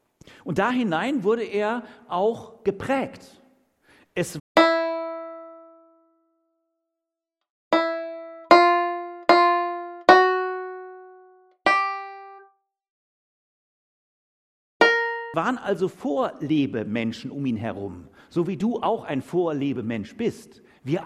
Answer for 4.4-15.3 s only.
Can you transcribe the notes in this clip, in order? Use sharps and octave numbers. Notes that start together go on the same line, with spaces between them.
E4
E4
F4
F4
F#4
G4
A#4